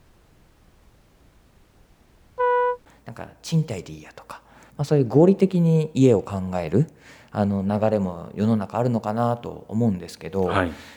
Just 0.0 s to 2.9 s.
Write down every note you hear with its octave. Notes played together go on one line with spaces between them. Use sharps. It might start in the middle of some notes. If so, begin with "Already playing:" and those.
B4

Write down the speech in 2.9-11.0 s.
うん、なんか賃貸でいいやとか、まあ、そういう合理的に家を考えるあの流れも世の中あるのかなと思うんですけど、はい、や